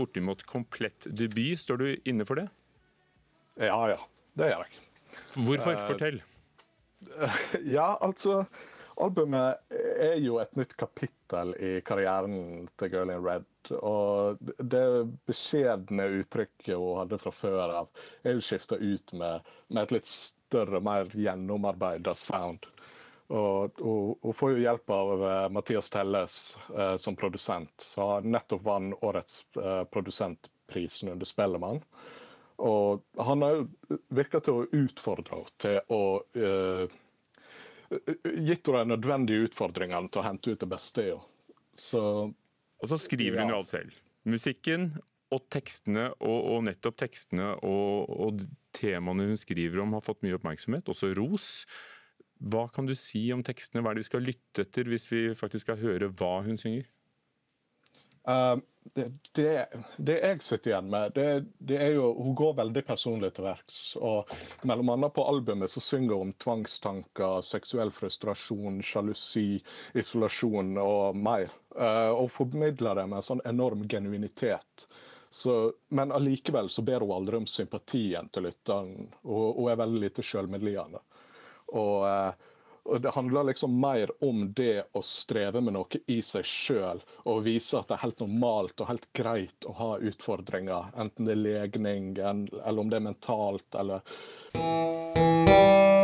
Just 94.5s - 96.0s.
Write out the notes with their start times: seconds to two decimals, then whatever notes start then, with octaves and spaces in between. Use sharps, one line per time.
94.55 E3
95.16 E3
95.47 G3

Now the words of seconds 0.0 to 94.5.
bortimot komplett debut. Står du inne for det? Ja, ja. Det gjør jeg. Hvorfor? Eh, Fortell. Ja, altså Albumet er jo et nytt kapittel i karrieren til Girl in Red. Og det beskjedne uttrykket hun hadde fra før av, er jo skifta ut med, med, et litt større, mer gjennomarbeida sound. Og hun får jo hjelp av uh, Mathias Telles uh, som produsent, som nettopp vant årets uh, produsentprisen under Spellemann. Og han har virka til å utfordre henne til å uh, Gitt henne de nødvendige utfordringene til å hente ut det beste i henne. Og så skriver hun jo alt selv. Musikken og tekstene, og, og nettopp tekstene og, og, temaene hun skriver om, har fått mye oppmerksomhet, også ros. Hva kan du si om tekstene? Hva er det vi skal lytte etter hvis vi faktisk skal høre hva hun synger? Uh, det, det, jeg sitter igjen med, det, det, er jo Hun går veldig personlig til verks. og Mellom annet på albumet så synger hun tvangstanker, seksuell frustrasjon, sjalusi, isolasjon og mer. Uh, og formidler det med en sånn enorm genuinitet. Så, men allikevel så ber hun aldri om sympatien til lytteren. Og hun er veldig lite sjølmedlidende. Og uh, og Det handler liksom mer om det å streve med noe i seg sjøl og vise at det er helt normalt og helt greit å ha utfordringer. Enten det er legning eller om det er mentalt eller